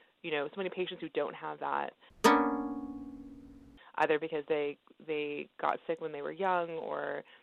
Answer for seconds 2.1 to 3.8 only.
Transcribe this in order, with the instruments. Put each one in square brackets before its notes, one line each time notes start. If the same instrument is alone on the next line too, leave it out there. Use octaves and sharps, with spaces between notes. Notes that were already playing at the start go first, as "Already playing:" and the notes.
[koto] A#3 B3 C#4 D4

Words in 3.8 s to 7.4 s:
either because they they got sick when they were young or